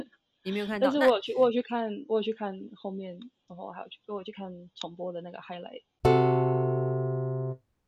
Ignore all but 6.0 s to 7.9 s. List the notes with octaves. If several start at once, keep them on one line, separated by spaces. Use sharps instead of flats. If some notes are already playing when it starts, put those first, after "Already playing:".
C3 F#4 A4